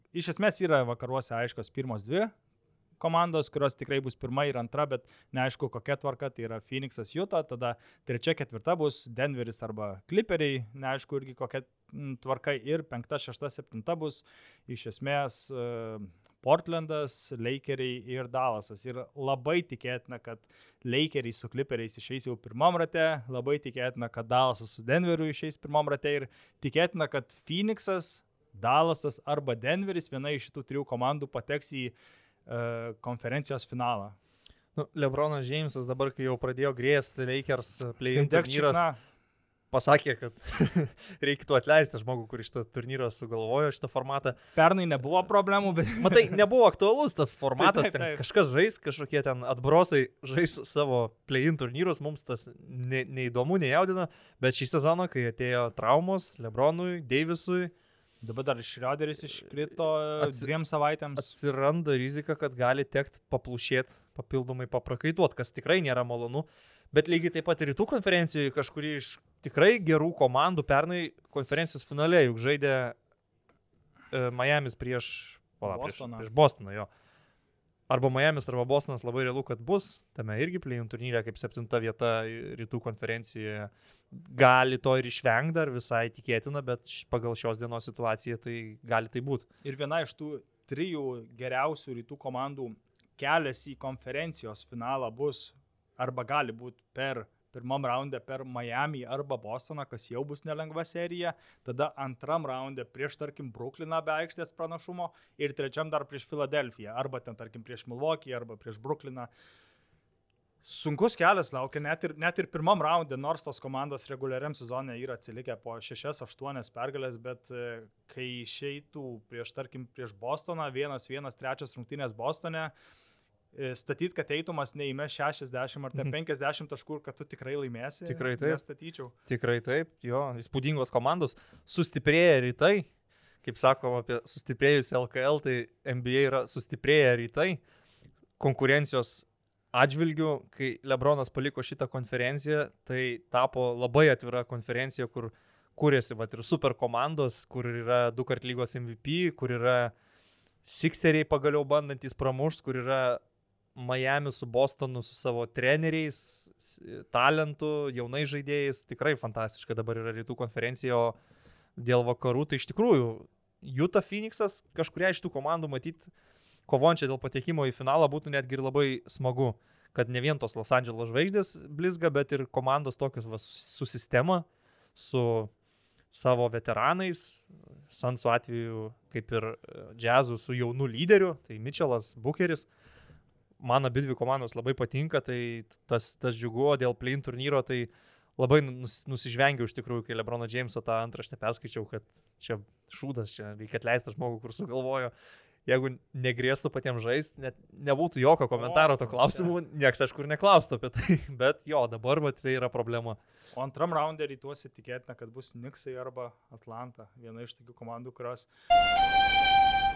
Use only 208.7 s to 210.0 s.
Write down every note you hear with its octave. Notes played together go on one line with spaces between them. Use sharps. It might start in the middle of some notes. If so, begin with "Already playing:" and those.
Already playing: F5
G5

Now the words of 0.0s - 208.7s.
Iš esmės yra vakaruose aiškios pirmos dvi komandos, kurios tikrai bus pirma ir antra, bet neaišku kokia tvarka, tai yra Phoenixas Juta, tada trečia, ketvirta bus Denveris arba Clipperiai, neaišku irgi kokia tvarka ir penkta, šešta, septinta bus iš esmės uh, Portlandas, Lakeriai ir Dallasas. Ir labai tikėtina, kad Lakeriai su Clipperiais išeis jau pirmam rate, labai tikėtina, kad Dallasas su Denveriu išeis pirmam rate ir tikėtina, kad Phoenixas, Dallasas arba Denveris, viena iš šitų trijų komandų pateks į uh, konferencijos finalą. Nu, Lebronas Džeimsas dabar, kai jau pradėjo grėsti Lakers play-in turnyras. Pasakė, kad reikėtų atleisti žmogų, kuris šitą turnyrą sugalvojo, šitą formatą. Pernai nebuvo problemų, bet... Matai, nebuvo aktualus tas formatas, Taip, taip, taip. kažkas žais, kažkokie ten atbrosai žais savo play-in turnyrus, mums tas ne, neįdomu, nejaudina, bet šį sezoną, kai atėjo traumos Lebronui, Deivisui, Dabar dar Šrioderis iškrito Atsi- dviem savaitėms. atsiranda rizika, kad gali tekti paplušėti, papildomai paprakaituoti, kas tikrai nėra malonu. Bet lygiai taip pat ir rytų konferencijoje kažkuri iš tikrai gerų komandų pernai konferencijos finale juk žaidė e, Miami's prieš, pala, prieš, prieš Bostoną jo. Arba Miami's, arba Bostonas labai realu, kad bus tame irgi play-in turnyre kaip septinta vieta rytų konferencijoje. Gali to ir išvengti dar visai tikėtina, bet pagal šios dienos situaciją tai gali tai būti. Ir viena iš tų trijų geriausių rytų komandų kelias į konferencijos finalą bus arba gali būti per pirmam raunde per Miami arba Bostoną, kas jau bus nelengva serija, tada antram raunde prieš, tarkim, Brooklyną be aikštės pranašumo ir trečiam dar prieš Filadelfiją, arba ten, tarkim, prieš Milwaukee, arba prieš Brooklyną. Sunkus kelias laukia net ir, net ir pirmam raunde, nors tos komandos reguliariam sezonė yra atsilikę po 6-8 pergalės, bet e, kai išeitų prieš, tarkim, prieš Bostoną, 1-1 trečias rungtynės Bostone, e, statyt, kad eitumas neįmė 60 ar ten 50 taškų, ir kad tu tikrai laimėsi. Tikrai taip. Nestatyčiau. Tikrai taip, jo, įspūdingos komandos, sustiprėję rytai, kaip sakoma apie sustiprėjusią LKL, tai NBA yra sustiprėję rytai, konkurencijos atžvilgių, kai Lebronas paliko šitą konferenciją, tai tapo labai atvira konferencija, kur kūrėsi vat, ir super komandos, kur yra du kart lygos MVP, kur yra Sixeriai pagaliau bandantis pramušti, kur yra Miami su Bostonu, su savo treneriais, talentu, jaunai žaidėjais. Tikrai fantastiška dabar yra rytų konferencija, o dėl vakarų tai iš tikrųjų Utah Phoenixas kažkuria iš tų komandų matyti kovončia dėl patekimo į finalą būtų netgi ir labai smagu, kad ne vien tos Los Angeles žvaigždės blizga, bet ir komandos tokios va, su sistema, su savo veteranais, Sansu atveju kaip ir e, džiazu su jaunu lyderiu, tai Mitchellas, Bucheris. Man abi dvi komandos labai patinka, tai tas, tas džiugu, o dėl play-in turnyro tai labai nus, nusižvengiau iš tikrųjų, kai Lebrono Jameso tą antraštę perskaičiau, kad čia šūdas, čia reikia atleisti žmogų, kur sugalvojo. Jeigu negrėstų patiems žaisti, net nebūtų jokio komentaro to klausimu, nieks aišku ir neklaustų apie tai, bet jo, dabar mat, tai yra problema. O antram raunde rytuose tikėtina, kad bus Niksai arba Atlanta. Viena iš tokių komandų, kurios